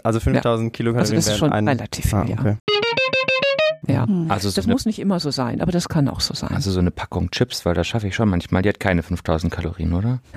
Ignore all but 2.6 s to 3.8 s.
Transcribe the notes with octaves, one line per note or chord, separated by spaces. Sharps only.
G#4
A#4
C5
C5
C5
C#5
D#5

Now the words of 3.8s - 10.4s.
ja. ja. Mhm. Also so das muss nicht immer so sein, aber das kann auch so sein. Also so eine Packung Chips, weil das schaffe ich schon manchmal, die hat keine 5000 Kalorien, oder?